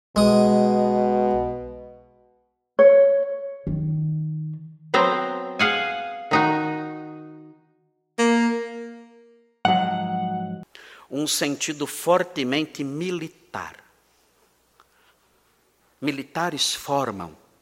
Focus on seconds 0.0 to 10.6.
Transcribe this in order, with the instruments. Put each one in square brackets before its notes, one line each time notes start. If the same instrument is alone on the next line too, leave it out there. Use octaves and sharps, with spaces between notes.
[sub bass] B1 [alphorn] B2 [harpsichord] G#3 D#6
[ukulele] C#5
[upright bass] D#3
[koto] F#3 B3 C4 C5 G5 A#5
G#4 F5 F#5 G#5
D#3 D#4 F#4
[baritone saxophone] A#3
[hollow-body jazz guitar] G#2 F3 F#3 [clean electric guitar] F#5